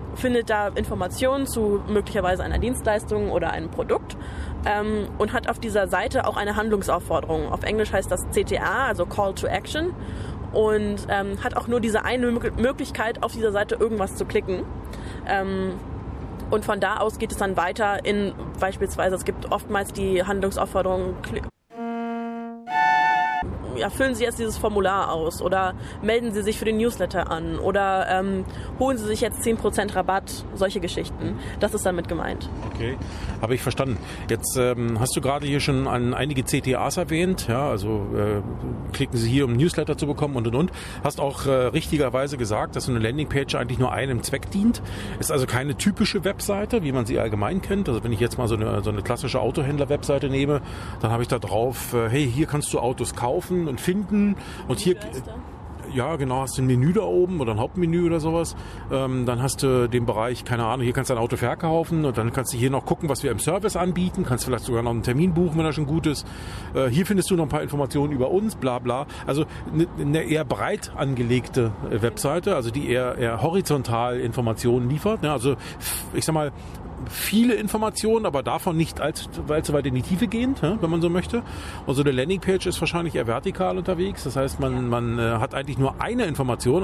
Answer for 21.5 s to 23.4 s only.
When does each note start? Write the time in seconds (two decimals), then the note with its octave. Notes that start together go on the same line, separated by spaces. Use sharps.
21.74 A#3
22.70 F#5 A5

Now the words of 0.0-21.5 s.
findet da Informationen zu möglicherweise einer Dienstleistung oder einem Produkt ähm, und hat auf dieser Seite auch eine Handlungsaufforderung. Auf Englisch heißt das CTA, also Call to Action und ähm, hat auch nur diese eine Möglichkeit, auf dieser Seite irgendwas zu klicken. Ähm, und von da aus geht es dann weiter in beispielsweise, es gibt oftmals die Handlungsaufforderung,